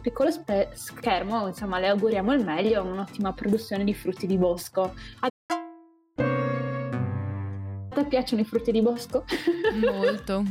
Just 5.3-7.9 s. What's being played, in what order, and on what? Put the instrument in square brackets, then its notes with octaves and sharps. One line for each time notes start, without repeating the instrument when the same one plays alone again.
[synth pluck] E4 F5 C6
[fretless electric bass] C3 D4 [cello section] A#3 C#5 [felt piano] B3 C5
[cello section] G2 [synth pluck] B2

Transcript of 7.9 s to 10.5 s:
te piacciono i frutti di bosco? Molto,